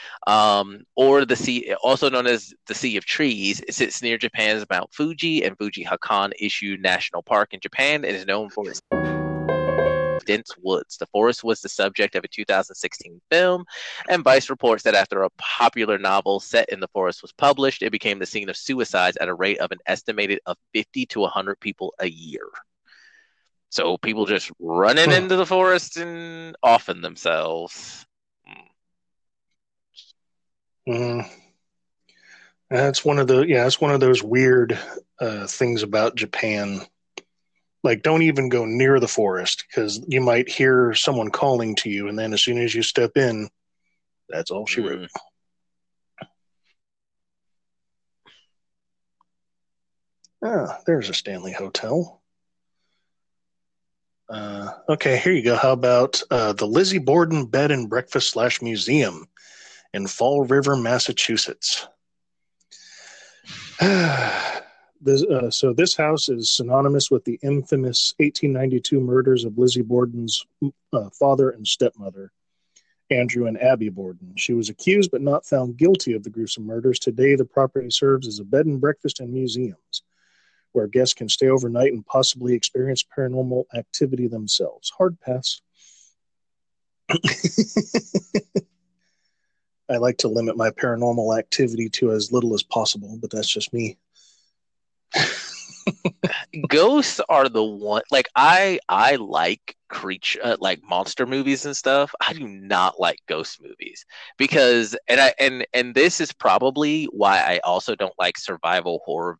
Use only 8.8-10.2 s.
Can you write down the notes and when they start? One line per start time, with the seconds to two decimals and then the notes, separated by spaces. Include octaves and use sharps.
8.92 D#2 D#3 F#3 B3 C#5
9.49 C5
9.67 C#5
9.78 C5
9.86 C#5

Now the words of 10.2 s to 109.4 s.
dense woods. The forest was the subject of a 2016 film, and Vice reports that after a popular novel set in the forest was published, it became the scene of suicides at a rate of an estimated of 50 to 100 people a year. So people just running huh. into the forest and offing themselves. Mm. That's one of the yeah, That's one of those weird uh, things about Japan. Like, don't even go near the forest because you might hear someone calling to you, and then as soon as you step in, that's all she wrote. Mm. Ah, there's a Stanley Hotel. Uh, okay, here you go. How about uh, the Lizzie Borden Bed and Breakfast slash Museum in Fall River, Massachusetts? this, uh, so this house is synonymous with the infamous 1892 murders of Lizzie Borden's uh, father and stepmother, Andrew and Abby Borden. She was accused but not found guilty of the gruesome murders. Today, the property serves as a bed and breakfast and museums where guests can stay overnight and possibly experience paranormal activity themselves. Hard pass. I like to limit my paranormal activity to as little as possible, but that's just me. Ghosts are the one like I I like creature uh, like monster movies and stuff i do not like ghost movies because and i and and this is probably why i also don't like survival horror